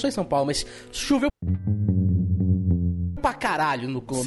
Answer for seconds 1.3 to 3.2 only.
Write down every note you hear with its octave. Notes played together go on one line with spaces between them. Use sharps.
F2
F#2
G#2
F#2
F2
F#2
F2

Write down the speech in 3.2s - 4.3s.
pra caralho no- nos